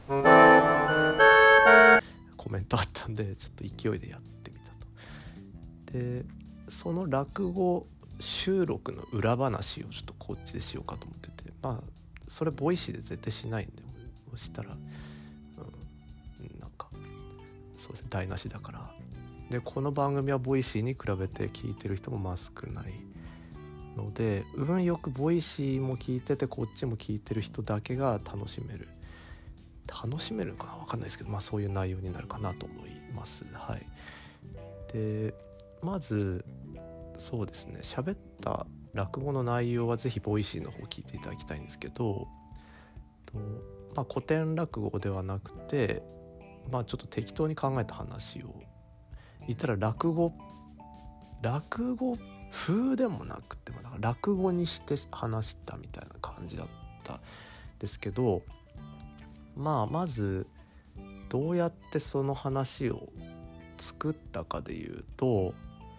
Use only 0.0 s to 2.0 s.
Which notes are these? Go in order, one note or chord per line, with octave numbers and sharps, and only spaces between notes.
C#3
E3 C4 A4 D5
D3
D#3 F#6
A4 C#5 G6
A3 A#4 F#5 F6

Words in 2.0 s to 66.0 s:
コメントあったんでちょっと勢いでやって。でその落語 収録の裏話をちょっとこっちでしようかと思っててまあそれ Voicyで絶対しないんで そしたら、うん、なんかそうですね台無しだから。でこの番組は Voicyに比べて聞いてる人もまあ少ない ので運よく Voicyも聞いててこっちも聞いてる人だけが楽しめる。楽しめるかな？分かんないですけどまあそういう内容になるかなと思います。はい。でまずそうですね。喋った落語の内容は是非 Voicyの方聞いていただきたいんですけど、まあ、古典落語ではなくてまあちょっと適当に考えた話を。言ったら落語落語風でもなくてもだか落語にして話したみたいな感じだったですけどまあまずどうやってその話を作ったかでいうと